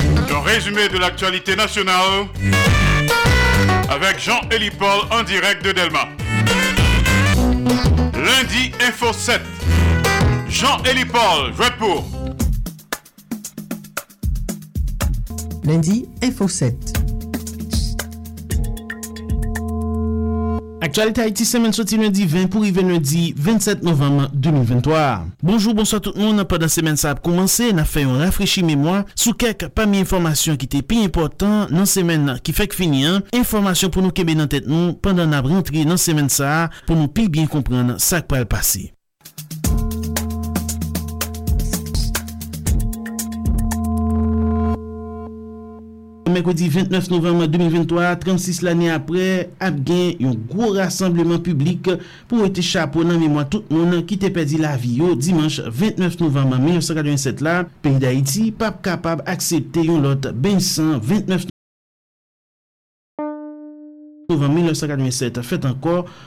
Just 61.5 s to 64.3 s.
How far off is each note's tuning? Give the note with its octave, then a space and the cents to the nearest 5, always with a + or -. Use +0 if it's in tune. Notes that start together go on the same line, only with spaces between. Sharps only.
D4 +35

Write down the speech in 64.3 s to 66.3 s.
novembre 1987 fet ankor